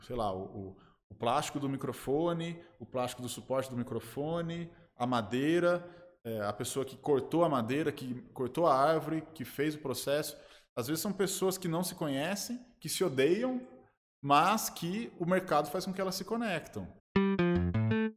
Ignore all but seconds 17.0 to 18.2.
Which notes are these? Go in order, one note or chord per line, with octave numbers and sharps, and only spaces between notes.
G3
F3
F2
A2
A3